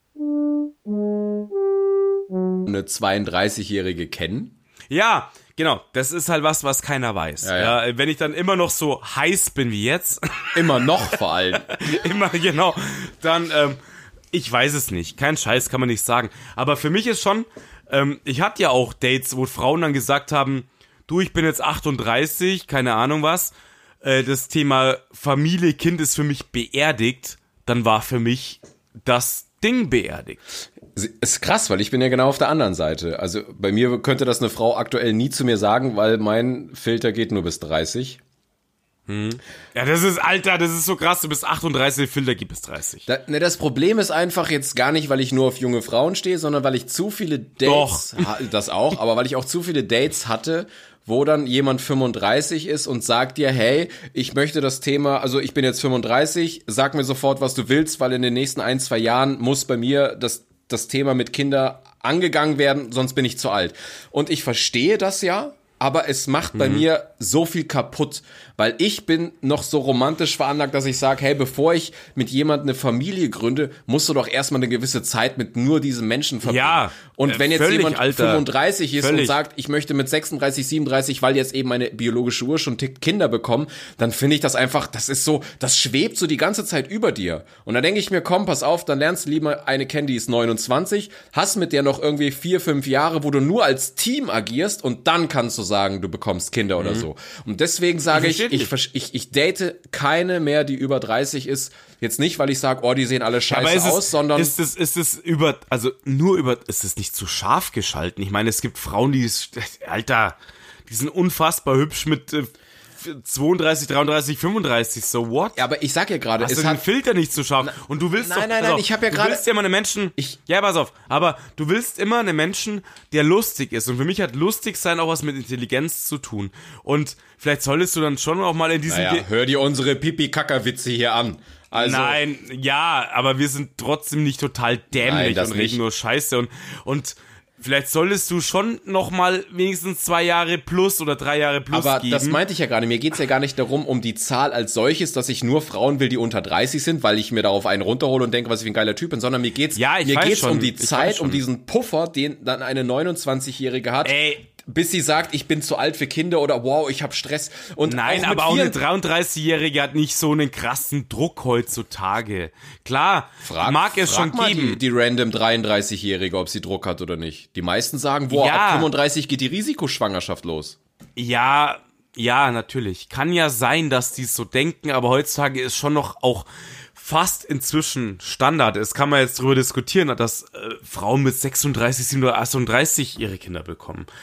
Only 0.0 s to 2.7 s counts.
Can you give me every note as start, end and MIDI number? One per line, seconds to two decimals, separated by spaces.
0.17 0.62 62
0.86 1.40 56
1.51 2.19 67
2.30 2.62 54